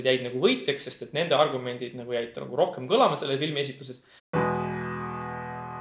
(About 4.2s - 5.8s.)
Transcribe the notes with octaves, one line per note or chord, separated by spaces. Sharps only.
E2 B2 G#3 B4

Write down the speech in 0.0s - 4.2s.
jäid nagu võitjaks, sest et nende argumendid nagu jäid nagu rohkem kõlama selles filmi esituses.